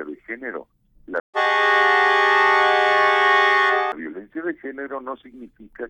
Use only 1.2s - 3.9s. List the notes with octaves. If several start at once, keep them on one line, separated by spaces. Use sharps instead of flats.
G4 G#4 D#5 F#5 A5 C#6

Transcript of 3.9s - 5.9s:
violencia de género no significa